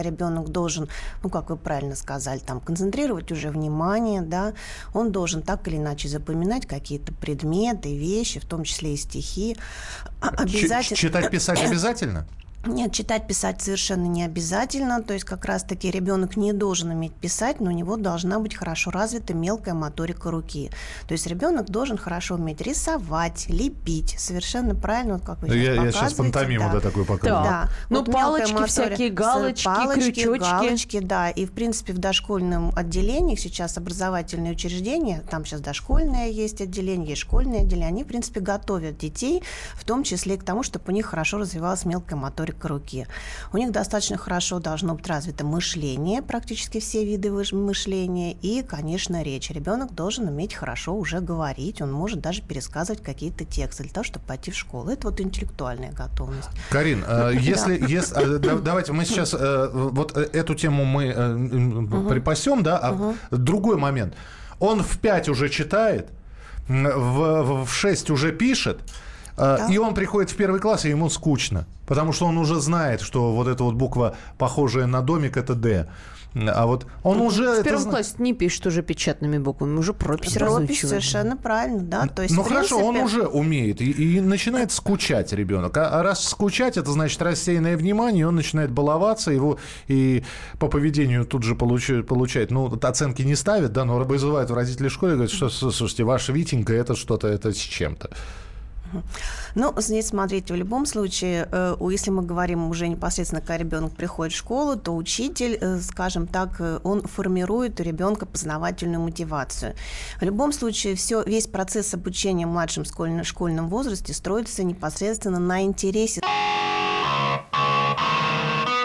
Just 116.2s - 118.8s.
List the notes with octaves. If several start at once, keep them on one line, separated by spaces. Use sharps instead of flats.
F#4 G#4
C#2
C#2
D2 D#3
B3